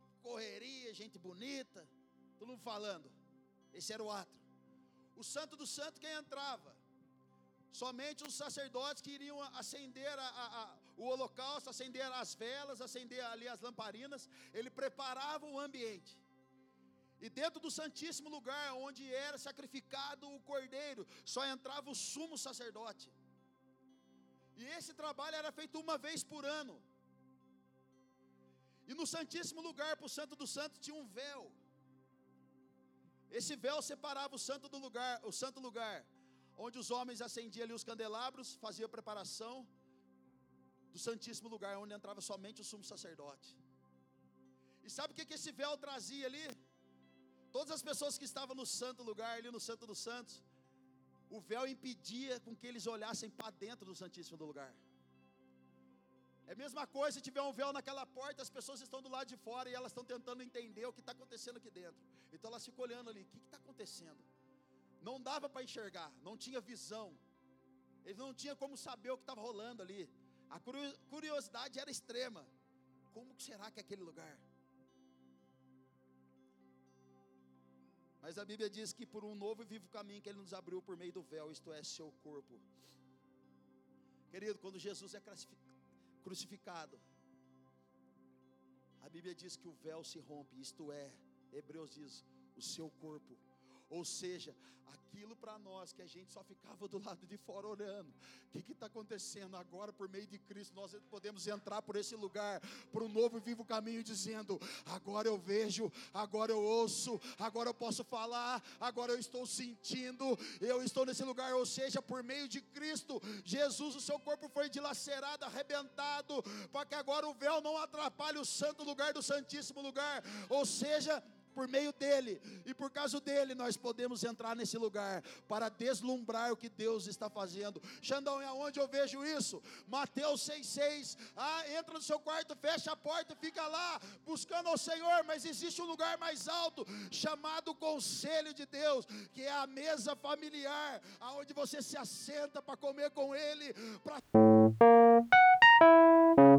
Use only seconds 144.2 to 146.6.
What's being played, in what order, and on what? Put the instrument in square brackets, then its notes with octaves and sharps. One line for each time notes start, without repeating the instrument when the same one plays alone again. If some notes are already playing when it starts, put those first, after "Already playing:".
[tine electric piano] A2
A#3
F#5
A#5
E4
C#3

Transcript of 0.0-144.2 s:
correrias, gente bonita, todo mundo falando. Esse era o ato. O Santo do Santo quem entrava? Somente os sacerdotes que iriam acender a, a, a, o holocausto, acender as velas, acender ali as lamparinas, ele preparava o ambiente. E dentro do Santíssimo Lugar, onde era sacrificado o cordeiro, só entrava o sumo sacerdote. E esse trabalho era feito uma vez por ano. E no Santíssimo Lugar, para o Santo dos Santos, tinha um véu. Esse véu separava o santo do lugar, o santo lugar, onde os homens acendiam ali os candelabros, faziam a preparação do Santíssimo Lugar, onde entrava somente o sumo sacerdote. E sabe o que, que esse véu trazia ali? Todas as pessoas que estavam no santo lugar, ali no Santo dos Santos, o véu impedia com que eles olhassem para dentro do Santíssimo do lugar. É a mesma coisa se tiver um véu naquela porta, as pessoas estão do lado de fora e elas estão tentando entender o que está acontecendo aqui dentro. Então elas ficam olhando ali, o que está acontecendo? Não dava para enxergar, não tinha visão. Eles não tinham como saber o que estava rolando ali. A curiosidade era extrema. Como será que é aquele lugar? Mas a Bíblia diz que por um novo e vivo caminho que Ele nos abriu por meio do véu, isto é, seu corpo. Querido, quando Jesus é crucificado, a Bíblia diz que o véu se rompe, isto é, Hebreus diz, o seu corpo ou seja, aquilo para nós que a gente só ficava do lado de fora orando. O que está acontecendo agora por meio de Cristo? Nós podemos entrar por esse lugar, por um novo e vivo caminho, dizendo: agora eu vejo, agora eu ouço, agora eu posso falar, agora eu estou sentindo, eu estou nesse lugar. Ou seja, por meio de Cristo, Jesus, o seu corpo foi dilacerado, arrebentado, para que agora o véu não atrapalhe o santo lugar do Santíssimo lugar. Ou seja, por meio dele e por causa dele nós podemos entrar nesse lugar para deslumbrar o que Deus está fazendo. Xandão, é onde eu vejo isso? Mateus 6,6. Ah, entra no seu quarto, fecha a porta, fica lá buscando ao Senhor, mas existe um lugar mais alto chamado conselho de Deus, que é a mesa familiar, aonde você se assenta para comer com Ele, para